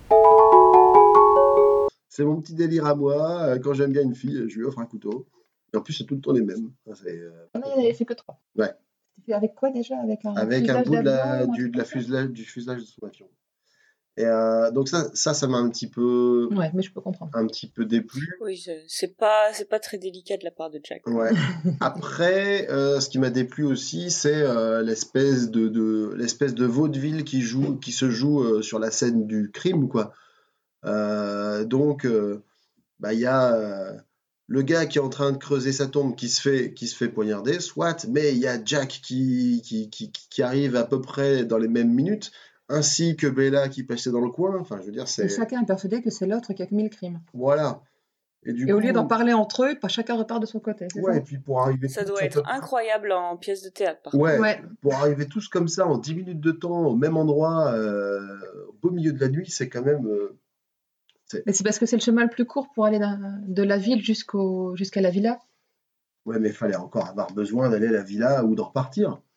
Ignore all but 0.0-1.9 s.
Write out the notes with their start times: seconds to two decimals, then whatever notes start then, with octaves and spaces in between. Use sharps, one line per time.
0.11 A4 E5 G#5
0.24 G#5 B5
0.31 A4
0.38 A5 C#6
0.52 F#4 G#5 B5
0.73 F#4 F#5 A5
0.94 G#4 G#5 B5
1.15 G#4 A5 C#6
1.36 C#5
1.57 G#4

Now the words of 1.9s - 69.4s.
c'est mon petit délire à moi. euh, Quand j'aime bien une fille, je lui offre un couteau. Et en plus, c'est tout le temps les mêmes. C'est, euh, il n'avait fait que trois. Ouais. Avec quoi déjà? Avec un, avec un bout de la, du, de fuselage, du fuselage de son avion. Et euh, donc ça, ça, ça m'a un petit peu, Ouais, mais je peux comprendre. un petit peu déplu. Oui, c'est pas, c'est pas très délicat de la part de Jack. Ouais. Après, euh, ce qui m'a déplu aussi, c'est euh, l'espèce de, de l'espèce de vaudeville qui joue, qui se joue euh, sur la scène du crime, quoi. Euh, donc, euh, bah il y a euh, le gars qui est en train de creuser sa tombe, qui se fait, qui se fait poignarder, soit, mais il y a Jack qui, qui, qui, qui arrive à peu près dans les mêmes minutes, ainsi que Bella qui passait dans le coin. Enfin, je veux dire, Et c'est chacun est persuadé que c'est l'autre qui a commis le crime. voilà. Et du Et au lieu d'en parler entre eux, pas chacun repart de son côté. ouais, ça et puis pour arriver Ça doit être incroyable en pièce de théâtre, par Ouais, Ouais. pour arriver tous comme ça en 10 minutes de temps au même endroit, euh, au beau milieu de la nuit, c'est quand même. euh, Mais c'est parce que c'est le chemin le plus court pour aller de la ville jusqu'au jusqu'à la villa. Ouais, mais il fallait encore avoir besoin d'aller à la villa ou de repartir.